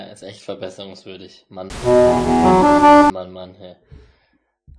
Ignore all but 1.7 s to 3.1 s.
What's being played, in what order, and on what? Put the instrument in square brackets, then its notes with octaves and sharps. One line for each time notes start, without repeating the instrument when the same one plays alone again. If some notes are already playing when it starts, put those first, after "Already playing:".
[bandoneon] B2
E2
E2
F#3
D4
D4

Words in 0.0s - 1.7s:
ist echt verbesserungswürdig. Mann,